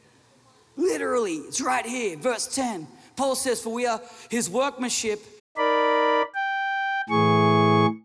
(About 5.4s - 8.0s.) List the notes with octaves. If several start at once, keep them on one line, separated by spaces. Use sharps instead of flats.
D#4 A#4 D5 B5
G5
A2 E3 G#4 C#6